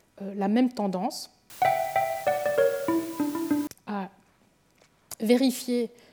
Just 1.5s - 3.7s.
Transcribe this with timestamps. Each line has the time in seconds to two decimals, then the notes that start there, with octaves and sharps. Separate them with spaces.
1.62 F#5
1.65 E5 G5
1.96 E5 G5
2.27 D5 F#5
2.46 D5
2.58 A#4 C#5
2.88 E4
3.20 D4
3.35 E4
3.51 D4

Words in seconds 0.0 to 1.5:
euh, la même tendance